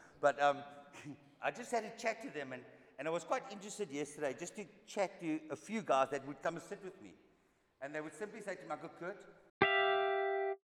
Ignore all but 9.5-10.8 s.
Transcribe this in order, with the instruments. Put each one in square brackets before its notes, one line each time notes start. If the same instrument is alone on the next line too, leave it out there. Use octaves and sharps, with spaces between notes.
[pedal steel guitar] G4 E5 F5